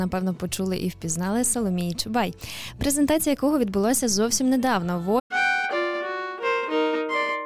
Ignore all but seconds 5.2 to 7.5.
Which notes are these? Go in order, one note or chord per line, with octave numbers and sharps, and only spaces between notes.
F#5 G5
F4 D5
F#4
A#4 C5
D#4 A#4
D5 C6